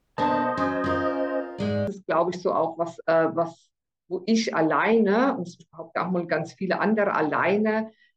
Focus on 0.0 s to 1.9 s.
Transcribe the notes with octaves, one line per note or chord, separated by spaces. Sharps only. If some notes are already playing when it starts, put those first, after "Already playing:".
B1 B2 A#3 B3 D4 C5 D#5 A5
F#3 C#4
F4 A#4
G#2 G#3 D5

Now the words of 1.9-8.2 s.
ist, glaube ich, so auch was, äh, was, wo ich alleine, und ich behaupte auch mal ganz viele andere alleine,